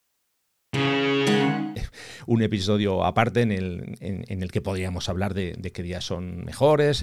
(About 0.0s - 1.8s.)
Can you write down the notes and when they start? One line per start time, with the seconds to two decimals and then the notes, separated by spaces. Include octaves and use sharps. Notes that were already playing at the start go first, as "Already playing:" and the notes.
0.74 C#3 E3
1.27 D#3 G#3 F#5